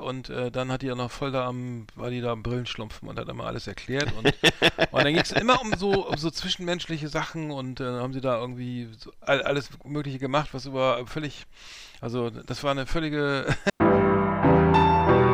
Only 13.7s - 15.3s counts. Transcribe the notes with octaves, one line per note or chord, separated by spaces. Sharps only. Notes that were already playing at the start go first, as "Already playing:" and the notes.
A1 G2 E3 G3
E2 C#3 E3 G3
A5
B2 G3